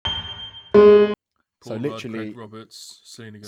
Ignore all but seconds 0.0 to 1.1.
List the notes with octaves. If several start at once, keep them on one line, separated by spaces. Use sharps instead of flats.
G7
G#3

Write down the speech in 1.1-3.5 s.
So Rudd, literally- Craig Roberts, Selena Gomez.